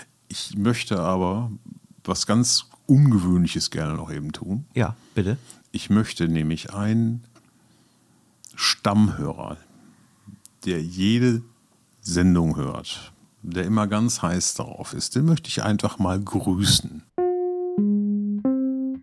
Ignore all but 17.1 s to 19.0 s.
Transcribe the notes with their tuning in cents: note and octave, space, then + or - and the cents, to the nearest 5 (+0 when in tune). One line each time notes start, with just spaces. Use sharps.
F4 +45
G#3 -20
C4 +10